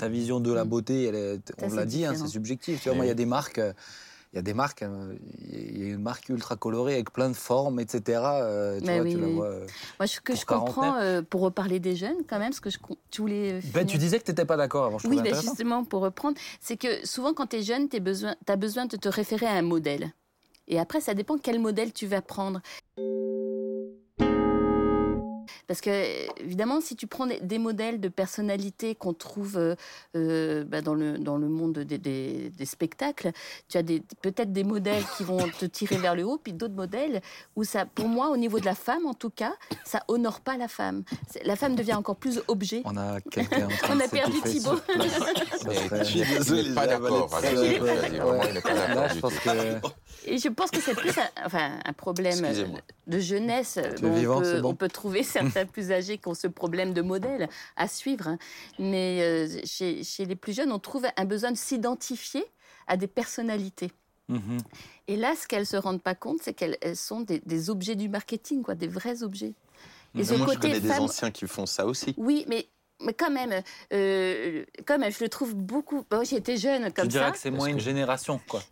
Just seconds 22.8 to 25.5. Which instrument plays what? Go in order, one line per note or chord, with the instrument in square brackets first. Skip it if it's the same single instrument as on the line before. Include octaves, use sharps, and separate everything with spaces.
[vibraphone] A3 G4 C5
[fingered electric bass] D#1 A#3 C4 [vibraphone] A3 C#5 G#5 [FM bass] D#4 [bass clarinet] G#4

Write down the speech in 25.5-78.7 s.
Parce que, évidemment, si tu prends des, modèles de personnalité qu'on trouve euh, euh, bah, dans, le, dans le monde des, des, des spectacles, tu as peut-être des modèles qui vont te tirer vers le haut, puis d'autres modèles où ça, pour moi, au niveau de la femme, en tout cas, ça honore pas la femme. La femme devient encore plus objet. On a quelqu'un en train On de a perdu Thibaut. Je suis désolé, n'est pas d'accord Là, d'accord je pense que. Et je pense que c'est plus un, enfin, un problème de jeunesse. Bon, vivant, on, peut, bon. on peut trouver certains plus âgés qui ont ce problème de modèle à suivre. hein. Mais euh, chez, chez les plus jeunes, on trouve un besoin de s'identifier à des personnalités. Mhm. Et là, ce qu'elles se rendent pas compte, c'est qu'elles elles sont des, des objets du marketing, quoi, des vrais objets. Et ce Moi, je connais des anciens qui font ça aussi. oui, mais mais quand même, euh, quand même, je le trouve beaucoup. Bon, j'étais jeune Je comme dirais ça. que c'est moins une génération, quoi.